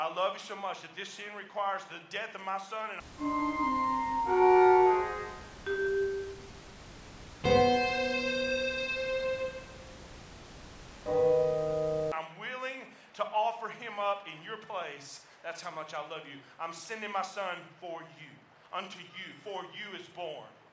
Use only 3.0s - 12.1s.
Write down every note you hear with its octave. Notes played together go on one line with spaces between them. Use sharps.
D4 D#4 C6
C4 A#5
F#4 G4 A#4 F#5 A5
G#4 C5 D#5
G4
B3 C5
D#3 B4 D#5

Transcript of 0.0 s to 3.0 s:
I love you so much that this sin requires the death of my son, and